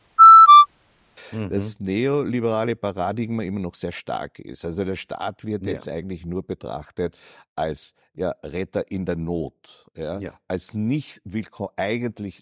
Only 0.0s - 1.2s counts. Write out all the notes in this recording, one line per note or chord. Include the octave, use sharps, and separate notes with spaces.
E6
D6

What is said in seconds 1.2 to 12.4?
mhm. das neoliberale Paradigma immer noch sehr stark ist. Also der Staat wird ja. jetzt eigentlich nur betrachtet als ja, Retter in der Not, ja, ja. als nicht willkommen, eigentlich